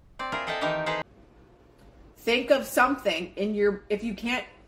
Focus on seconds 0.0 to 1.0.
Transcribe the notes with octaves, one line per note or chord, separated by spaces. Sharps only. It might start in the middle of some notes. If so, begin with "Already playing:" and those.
C4 D5
E4 F4 G#4 A#4
G#4 A4 D#5 E5 G5 A5
D#3 E3 D#4 G4 A#4 A5
G#4 A4 B4 C5 A5 A#5